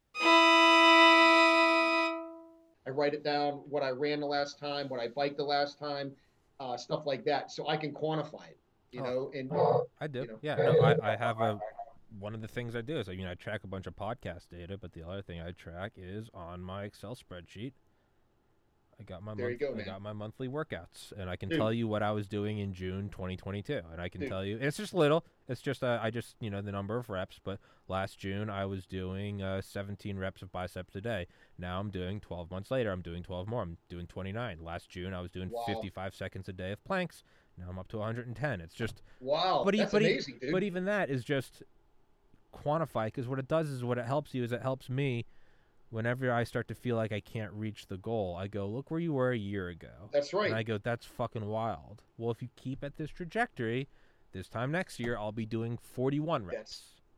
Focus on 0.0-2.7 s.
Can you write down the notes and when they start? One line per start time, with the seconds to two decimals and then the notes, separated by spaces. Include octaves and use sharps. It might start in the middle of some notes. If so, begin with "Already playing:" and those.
0.17 E4 D#6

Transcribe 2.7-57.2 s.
I write it down. What I ran the last time. What I biked the last time. Uh, stuff like that, so I can quantify it. You Oh. know, and I do. you know. Yeah. No, I, I have a. One of the things I do is, I mean, I track a bunch of podcast data, but the other thing I track is on my Excel spreadsheet. I got my There you month, go, I got my monthly workouts, and I can Dude. tell you what I was doing in June 2022, and I can Dude. tell you, it's just little. It's just uh, I just you know the number of reps. But last June I was doing uh, 17 reps of biceps a day. Now I'm doing 12 months later. I'm doing 12 more. I'm doing 29. Last June I was doing Wow. 55 seconds a day of planks. Now I'm up to 110. It's just wow, but, that's but, amazing, dude. but even that is just quantify because what it does is what it helps you is it helps me whenever I start to feel like I can't reach the goal. I go, look where you were a year ago. that's right. And I go, that's fucking wild. Well, if you keep at this trajectory, this time next year I'll be doing 41 reps. That's-